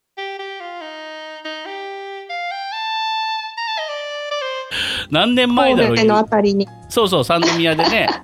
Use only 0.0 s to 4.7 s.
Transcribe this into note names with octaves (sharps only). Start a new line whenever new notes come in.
G4
G4
F4
D#4
D#4
G4
F5
G5
A5
A#5
A5
D#5
D5
D5
C5